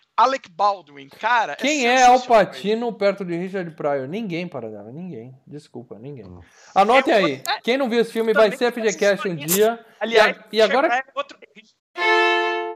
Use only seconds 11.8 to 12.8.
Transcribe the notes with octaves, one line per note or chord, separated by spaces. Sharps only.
F4 A4